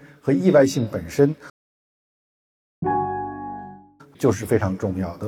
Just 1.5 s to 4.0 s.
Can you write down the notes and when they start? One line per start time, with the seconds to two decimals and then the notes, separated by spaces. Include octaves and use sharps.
2.82 G1 F#4 G#5